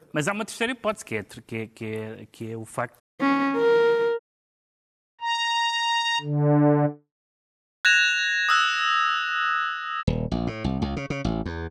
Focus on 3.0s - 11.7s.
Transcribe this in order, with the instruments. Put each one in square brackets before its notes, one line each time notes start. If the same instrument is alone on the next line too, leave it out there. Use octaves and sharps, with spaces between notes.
[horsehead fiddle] C#4
A#4
[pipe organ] A#5
D3
[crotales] F#6 G#6 A#6 E7 F7
D#6 E6 F#6
[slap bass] D#1
A#1
A2
C2
C#2
C#3
C#3
A1
E2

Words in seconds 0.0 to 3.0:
Mas há uma terceira hipótese, que é, que, é, que, é, que é o facto